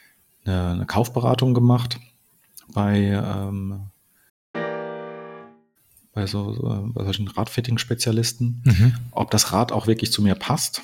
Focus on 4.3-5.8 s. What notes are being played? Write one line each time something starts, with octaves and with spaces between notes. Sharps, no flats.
E3 A#3 G4 D5 A#6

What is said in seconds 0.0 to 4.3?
eine, eine Kaufberatung gemacht bei ähm,